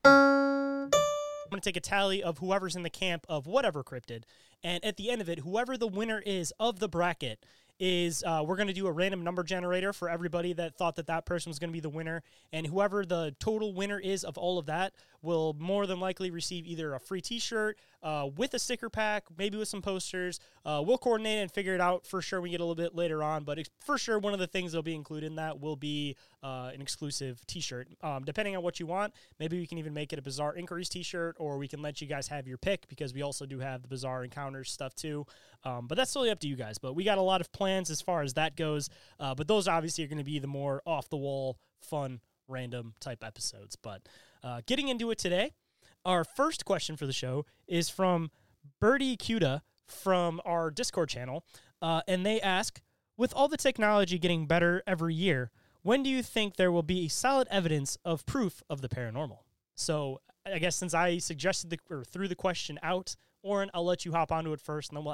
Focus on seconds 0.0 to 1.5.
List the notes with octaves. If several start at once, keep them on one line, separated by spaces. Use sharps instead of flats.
C#4
D5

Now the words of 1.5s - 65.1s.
going to take a tally of whoever's in the camp of whatever cryptid. And at the end of it, whoever the winner is of the bracket is uh, we're going to do a random number generator for everybody that thought that that person was going to be the winner. And whoever the total winner is of all of that will more than likely receive either a free t shirt uh, with a sticker pack, maybe with some posters. Uh, we'll coordinate and figure it out for sure. We get a little bit later on, but for sure, one of the things that'll be included in that will be uh, an exclusive t shirt. Um, depending on what you want, maybe we can even make it a Bizarre Inquiries t shirt, or we can let you guys have your pick because we also do have the Bizarre Encounters stuff too. Um, but that's totally up to you guys. But we got a lot of plans as far as that goes. Uh, but those obviously are going to be the more off the wall, fun, random type episodes. But uh, getting into it today, our first question for the show is from Birdycuda from our Discord channel. Uh, and they ask With all the technology getting better every year, when do you think there will be a solid evidence of proof of the paranormal? So I guess since I suggested the, or threw the question out, Orin, I'll let you hop onto it first, and then we'll